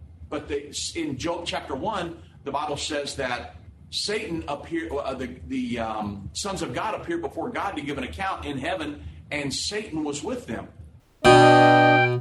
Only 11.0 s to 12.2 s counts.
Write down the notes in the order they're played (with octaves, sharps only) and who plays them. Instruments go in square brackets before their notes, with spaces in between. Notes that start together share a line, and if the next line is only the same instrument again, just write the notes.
[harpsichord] B2 [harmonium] D4 D#5 [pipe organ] G5